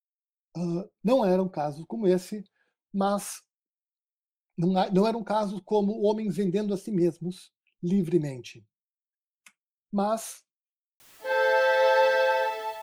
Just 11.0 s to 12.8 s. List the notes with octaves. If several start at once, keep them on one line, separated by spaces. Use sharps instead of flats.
A4 C5 E5 A5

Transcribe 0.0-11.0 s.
uh, não eram casos como esse, mas não, não eram casos como homens vendendo a si mesmos livremente. Mas